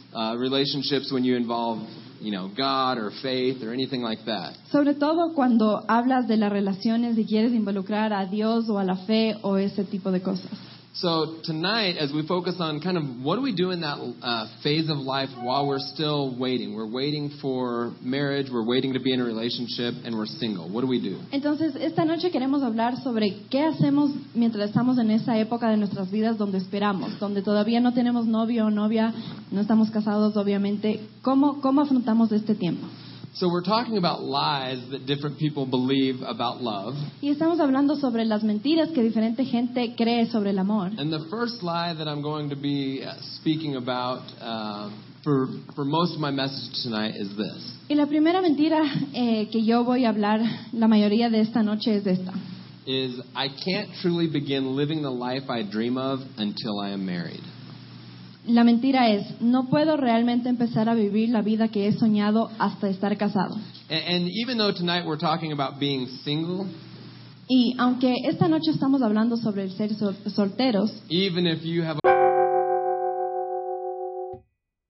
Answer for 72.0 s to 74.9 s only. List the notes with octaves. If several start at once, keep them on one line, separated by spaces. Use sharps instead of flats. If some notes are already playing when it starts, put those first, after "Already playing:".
F#4 C5 F#5 G5